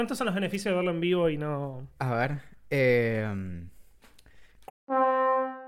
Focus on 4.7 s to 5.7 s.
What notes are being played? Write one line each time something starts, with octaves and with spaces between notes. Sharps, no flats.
C4